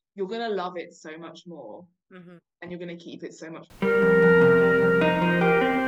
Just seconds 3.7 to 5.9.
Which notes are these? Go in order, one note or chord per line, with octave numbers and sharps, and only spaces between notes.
G3 A#4
F2
F2
C3
G3
F2
D#4 C5
F3 C5
G4 A#4
C4 C5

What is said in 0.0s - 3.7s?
you're gonna love it so much more hmm and you're gonna keep it so much